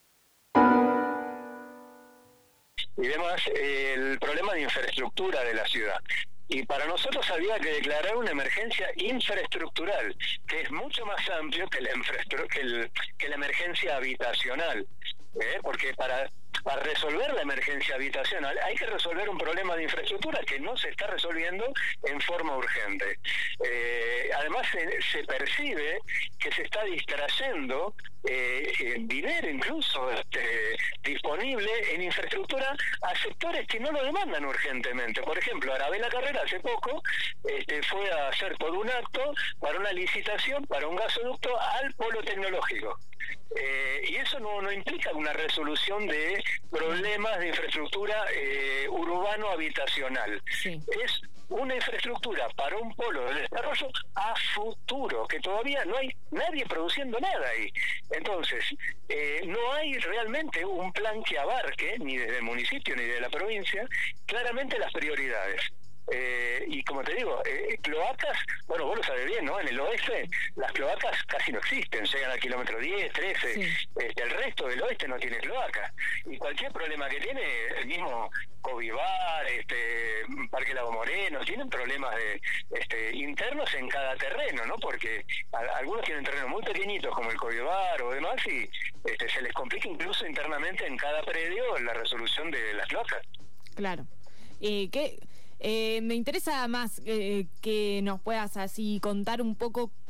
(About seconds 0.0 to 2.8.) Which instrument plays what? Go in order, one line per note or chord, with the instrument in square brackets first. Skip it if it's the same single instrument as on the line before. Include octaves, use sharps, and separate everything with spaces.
[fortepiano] B3 D4 A#4 F#5 G#5 B5